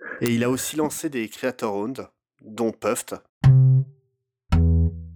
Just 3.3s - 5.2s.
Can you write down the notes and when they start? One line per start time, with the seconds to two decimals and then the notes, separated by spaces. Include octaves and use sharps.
3.44 C3
4.52 E2